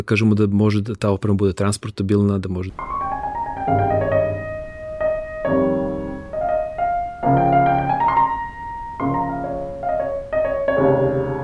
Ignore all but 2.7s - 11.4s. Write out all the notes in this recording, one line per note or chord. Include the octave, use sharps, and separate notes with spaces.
C6
C#6
G5
G#5
G#5
A#5
G#5
G5
G#1 G2 D#3 G#3 F5
G5
D#5
C#5
D#5
D#5
F2 D#3 G3 C#5
D#5
F5
D#5
F5
C#2 C#3 F3 A#3 F5
G5
F5
G5
G5
G#5
A#5
C6
A#5
C#2 C#3 F3 A#3 C6
A#5
F5
C#5
F5
D#5
C#5
D#5
C#5
C#5
F1 D#2 C#3 G#3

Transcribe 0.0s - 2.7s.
kažemo da može da ta oprema bude transportabilna, da može